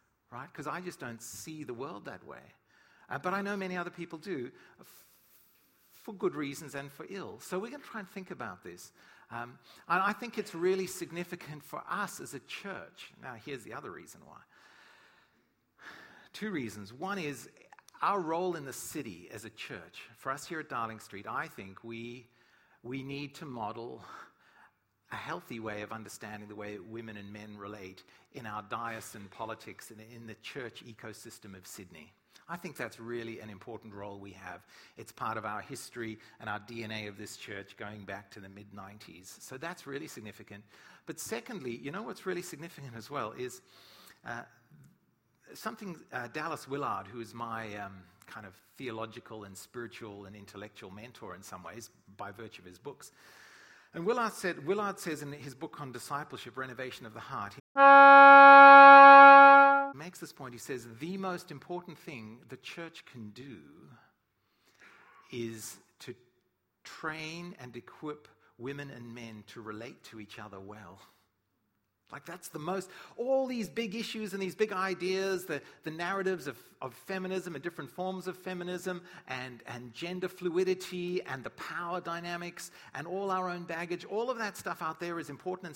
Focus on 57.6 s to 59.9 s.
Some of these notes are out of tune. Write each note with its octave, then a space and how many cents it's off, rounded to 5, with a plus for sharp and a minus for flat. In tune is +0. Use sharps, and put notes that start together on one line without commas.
C#4 +0